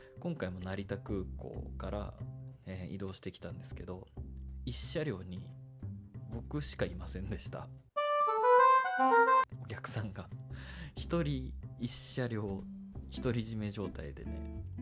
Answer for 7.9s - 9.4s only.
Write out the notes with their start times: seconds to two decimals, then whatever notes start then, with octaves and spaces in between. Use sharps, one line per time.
7.97 D5
8.28 A4
8.43 B4
8.59 C5
8.85 F#5
8.99 C4
9.11 A#4
9.27 C5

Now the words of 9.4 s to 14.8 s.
お客さんが。1人1車両 独り占め状態でね